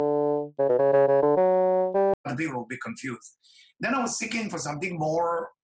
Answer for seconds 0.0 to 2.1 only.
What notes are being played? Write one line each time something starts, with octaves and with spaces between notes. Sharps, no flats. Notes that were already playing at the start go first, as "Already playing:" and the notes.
Already playing: D3
C#3
B2
C#3
C#3
C#3
D3
F#3
G3